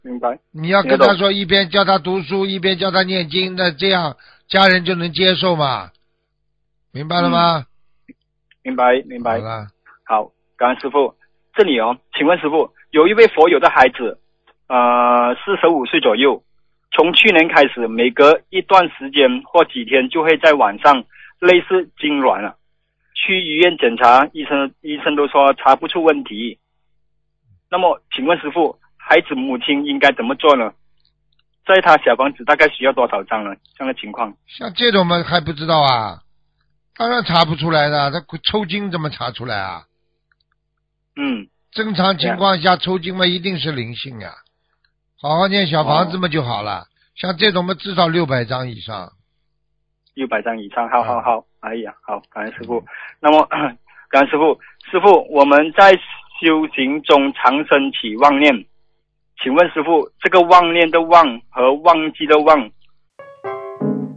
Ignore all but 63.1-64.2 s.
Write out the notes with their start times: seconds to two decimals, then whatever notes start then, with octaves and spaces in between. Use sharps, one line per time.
63.19 C#5
63.44 G4 C#5 E5 C6 C#6
63.80 D3 G#3 B3 C4